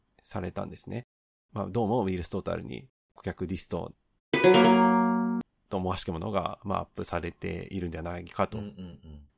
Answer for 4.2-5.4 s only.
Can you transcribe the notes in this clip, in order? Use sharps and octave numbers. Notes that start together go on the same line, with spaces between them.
B4
F#3
A#3
A#3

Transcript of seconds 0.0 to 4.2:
されたんですね。まあどうもウィルストータルに顧客リスト